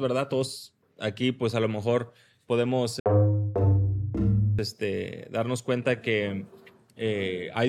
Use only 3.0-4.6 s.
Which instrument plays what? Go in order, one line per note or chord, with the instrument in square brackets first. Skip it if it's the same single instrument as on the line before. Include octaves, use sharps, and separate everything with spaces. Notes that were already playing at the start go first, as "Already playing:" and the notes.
[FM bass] G#2
[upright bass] B1 B2 [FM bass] G2
[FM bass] C2 [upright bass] G#2 A3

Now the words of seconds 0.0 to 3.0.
¿verdad? Todos aquí, pues a lo mejor podemos